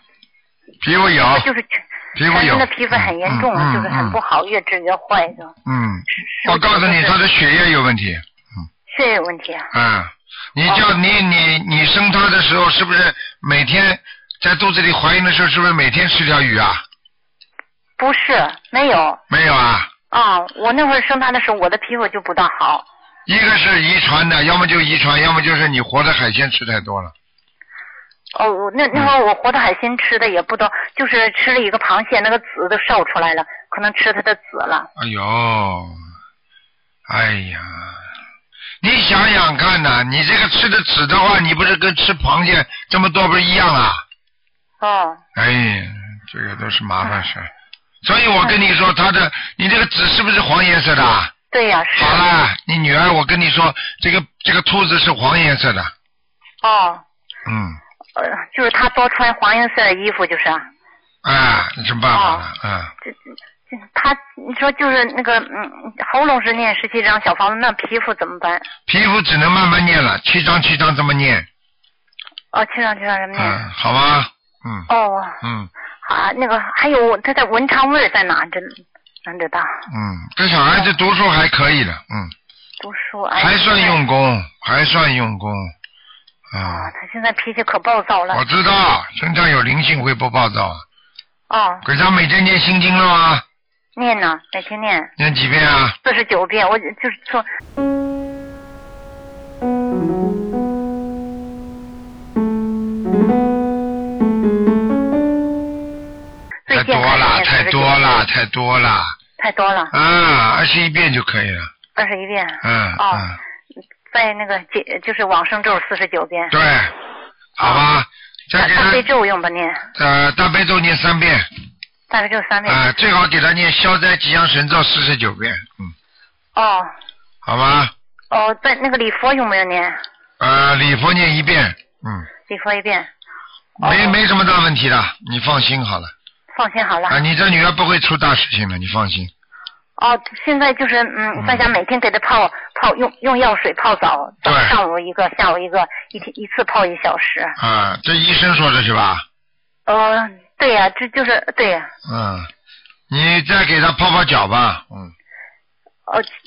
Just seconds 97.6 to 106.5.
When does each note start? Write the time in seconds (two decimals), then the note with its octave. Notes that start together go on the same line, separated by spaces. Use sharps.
97.77 C#4
99.62 B3
99.92 F#3
100.00 E3
100.09 F#3
100.22 G#3
100.53 B3
102.36 A3
103.05 F#3
103.13 G#3
103.21 A3
103.29 B3
104.20 A3
104.43 G#3
104.67 A3
104.90 C#4
105.12 D4